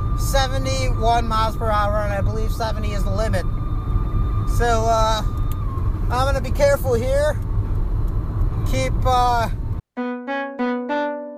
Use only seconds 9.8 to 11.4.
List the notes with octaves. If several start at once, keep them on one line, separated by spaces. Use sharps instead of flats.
B3
C#4
B3
D4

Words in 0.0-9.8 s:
71 miles per hour, and I believe 70 is the limit. So, uh, I'm gonna be careful here. Keep, uh,